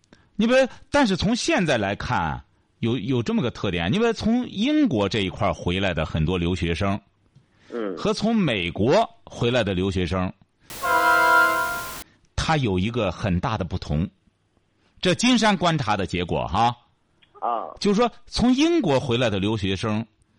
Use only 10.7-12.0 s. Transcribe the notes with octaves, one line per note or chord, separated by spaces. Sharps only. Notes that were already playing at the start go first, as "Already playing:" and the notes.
E4 B4 C5 F5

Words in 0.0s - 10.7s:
你比如，但是从现在来看，有有这么个特点，你比如从英国这一块回来的很多留学生，嗯，和从美国回来的留学生，